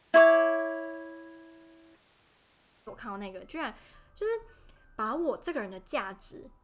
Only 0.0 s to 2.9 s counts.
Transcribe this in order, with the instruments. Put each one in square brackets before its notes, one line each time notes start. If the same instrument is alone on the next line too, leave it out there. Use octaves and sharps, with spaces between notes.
[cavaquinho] E4 C#5 D6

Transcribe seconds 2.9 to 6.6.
我看到那个居然就是把我这个人的价值。